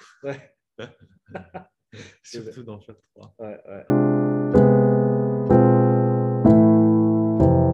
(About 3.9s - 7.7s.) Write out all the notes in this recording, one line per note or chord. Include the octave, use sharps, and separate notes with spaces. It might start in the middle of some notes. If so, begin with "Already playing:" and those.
Already playing: C3 G#3 D4 F4
C3 G#3 B3
B2 G#3 C4 F4
A2 E3 A3 E4
F2 C3 E3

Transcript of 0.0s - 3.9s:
Ouais. Surtout dans faire 3.